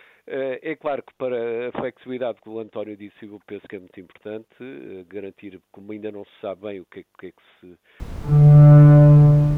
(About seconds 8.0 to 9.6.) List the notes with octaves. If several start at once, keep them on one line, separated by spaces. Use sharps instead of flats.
D3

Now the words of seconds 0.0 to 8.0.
Eh, é claro que para a flexibilidade que o António disse, eu penso que é muito importante eh, garantir, como ainda não se sabe bem o que é, que, é que se